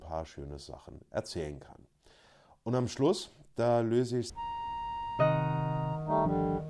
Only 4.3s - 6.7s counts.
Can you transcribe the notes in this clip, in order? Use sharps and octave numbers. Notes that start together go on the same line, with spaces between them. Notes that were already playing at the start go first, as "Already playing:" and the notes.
A#5
C3 D#3 D#5 F#5
G3 A3 D#4
G1 D3 F3 G3 D4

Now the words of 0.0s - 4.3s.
paar schöne Sachen erzählen kann. Und am Schluss, da löse ich